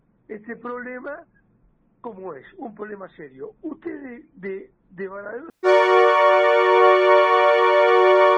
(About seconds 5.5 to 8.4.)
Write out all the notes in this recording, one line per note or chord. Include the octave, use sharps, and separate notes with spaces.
F#4 A#4 D5 C#6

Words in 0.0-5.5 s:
este problema como es, un problema serio. Usted de, de, de